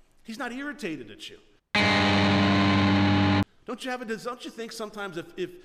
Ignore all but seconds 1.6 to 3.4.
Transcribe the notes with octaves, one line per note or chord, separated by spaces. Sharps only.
G2 G#3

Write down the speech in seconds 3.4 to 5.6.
Don't you have a don't you think sometimes if, if